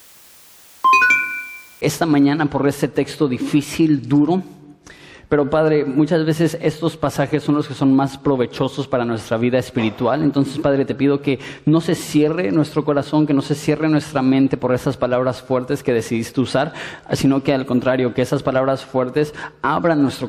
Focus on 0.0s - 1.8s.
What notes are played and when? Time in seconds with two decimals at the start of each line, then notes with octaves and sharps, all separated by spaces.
0.84 C6
0.93 D#7
1.02 F#6
1.10 D7